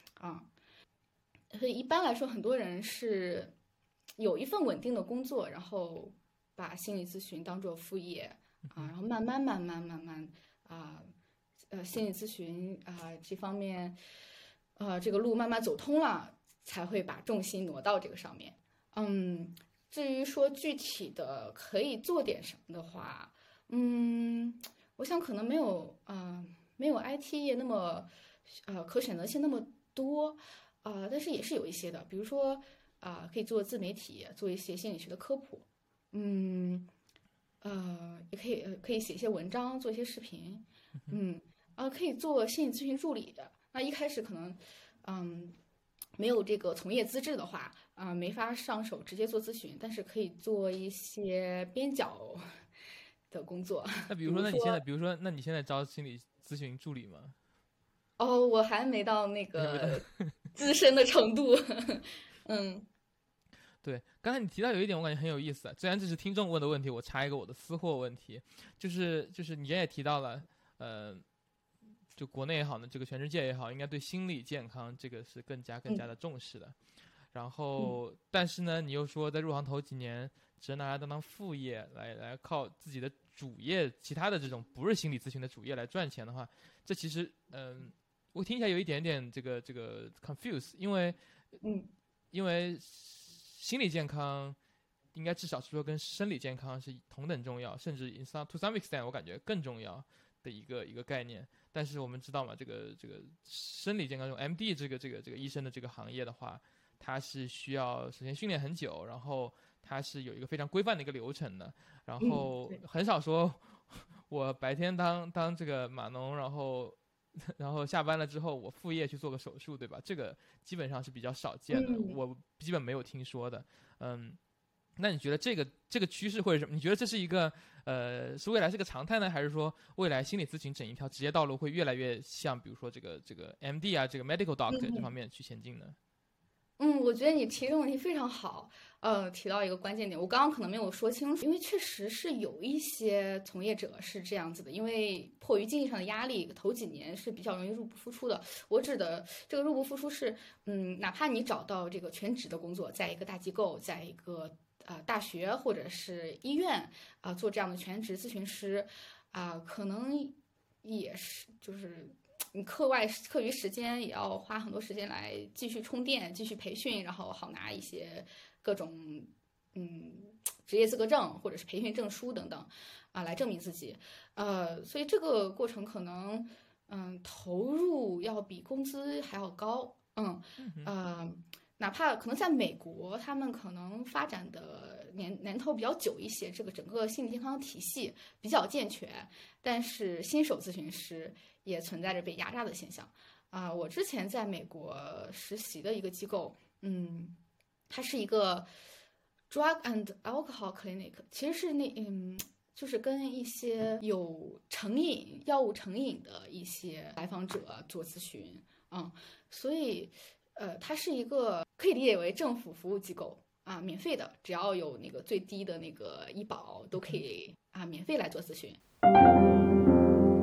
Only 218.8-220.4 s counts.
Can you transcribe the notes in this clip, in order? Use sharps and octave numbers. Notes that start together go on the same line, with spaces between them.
G3 F5
G5
F2 F5
G3
G3
G3
F2
G3
G3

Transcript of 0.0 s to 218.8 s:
啊，所以一般来说，很多人是有一份稳定的工作，然后把心理咨询当做副业啊，然后慢慢慢慢慢慢啊，呃，心理咨询啊这方面，呃，这个路慢慢走通了，才会把重心挪到这个上面。嗯。至于说具体的可以做点什么的话，嗯，我想可能没有啊，没有 IT 业那么，呃，可选择性那么多，啊，但是也是有一些的，比如说啊，可以做自媒体，做一些心理学的科普，嗯，呃，也可以可以写一些文章，做一些视频，嗯，啊，可以做心理咨询助理的。那一开始可能，嗯。没有这个从业资质的话，啊，没法上手直接做咨询，但是可以做一些边角的工作。那比如说，那你现在，比如说，那你现在招心理咨询助理吗？哦，我还没到那个资深的程度。嗯，对，刚才你提到有一点，我感觉很有意思。虽然这是听众问的问题，我插一个我的私货问题，就是就是你也提到了，呃。就国内也好呢，这个全世界也好，应该对心理健康这个是更加更加的重视的。然后，但是呢，你又说在入行头几年只能拿来当当副业，来来靠自己的主业，其他的这种不是心理咨询的主业来赚钱的话，这其实，嗯，我听起来有一点点这个这个 confuse，因为，嗯，因为心理健康 应该至少是说跟生理健康是同等重要，甚至 in some to some extent 我感觉更重要。的一个一个概念，但是我们知道嘛，这个这个生理健康中 M D 这个这个这个医生的这个行业的话，它是需要首先训练很久，然后它是有一个非常规范的一个流程的，然后很少说我白天当当这个码农，然后然后下班了之后我副业去做个手术，对吧？这个基本上是比较少见的，我基本没有听说的，嗯。那你觉得这个这个趋势会是什么？你觉得这是一个 呃，是未来是个常态呢，还是说未来心理咨询整一条职业道路会越来越像，比如说这个这个 M D 啊，这个 medical doctor 这方面去前进呢？嗯，我觉得你提这个问题非常好，呃，提到一个关键点，我刚刚可能没有说清楚，因为确实是有一些从业者是这样子的，因为迫于经济上的压力，头几年是比较容易入不敷出的。我指的这个入不敷出是，嗯，哪怕你找到这个全职的工作，在一个大机构，在一个。啊，大学或者是医院啊，做这样的全职咨询师，啊，可能也是就是你课外课余时间也要花很多时间来继续充电、继续培训，然后好拿一些各种嗯职业资格证或者是培训证书等等啊来证明自己。呃，所以这个过程可能嗯投入要比工资还要高。嗯呃。哪怕可能在美国，他们可能发展的年年头比较久一些，这个整个心理健康体系比较健全，但是新手咨询师也存在着被压榨的现象啊。我之前在美国实习的一个机构，嗯，它是一个 drug and alcohol clinic，其实是那嗯，就是跟一些有成瘾、药物成瘾的一些来访者做咨询啊，所以。呃，它是一个可以理解为政府服务机构啊，免费的，只要有那个最低的那个医保都可以啊，免费来做咨询。